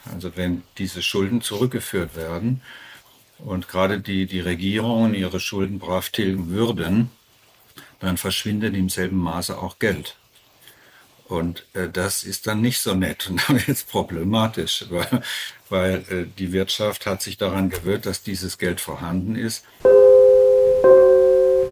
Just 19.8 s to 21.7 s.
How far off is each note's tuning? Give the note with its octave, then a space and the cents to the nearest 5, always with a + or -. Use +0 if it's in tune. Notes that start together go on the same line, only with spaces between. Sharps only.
G#4 -40 C5 -30
F#4 +35 C5 +0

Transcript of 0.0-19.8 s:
Also wenn diese Schulden zurückgeführt werden und gerade die, die Regierungen ihre Schulden brav tilgen würden, dann verschwindet im selben Maße auch Geld. Und äh, das ist dann nicht so nett und damit jetzt problematisch, weil, weil äh, die Wirtschaft hat sich daran gewöhnt, dass dieses Geld vorhanden ist.